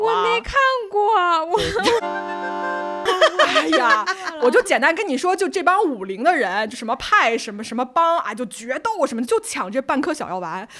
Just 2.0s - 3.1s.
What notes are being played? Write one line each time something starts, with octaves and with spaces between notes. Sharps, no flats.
G3 D4 F4 F5
G5
A5
C5
C5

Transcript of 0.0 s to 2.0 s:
我没看过，我